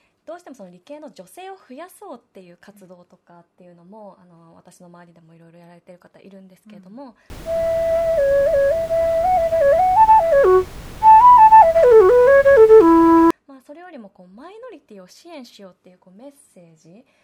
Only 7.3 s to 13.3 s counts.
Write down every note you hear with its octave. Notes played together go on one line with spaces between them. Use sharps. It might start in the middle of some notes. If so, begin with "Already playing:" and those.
E5
C#5
E5
C#5
E5
E5
F#5
E5
E5
C#5
E5
F#5
A5
A5
E5
C#5
F#4
A5
B5
A5
A5
E5
E5
B4
A4
F#4
B4
C#5
C#5
A4
A4
E4